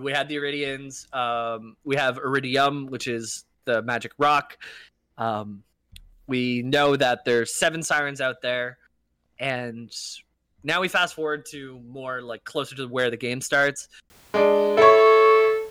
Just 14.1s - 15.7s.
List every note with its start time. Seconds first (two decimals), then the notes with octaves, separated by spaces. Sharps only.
14.34 G#3 D4
14.77 E4 A4 C#5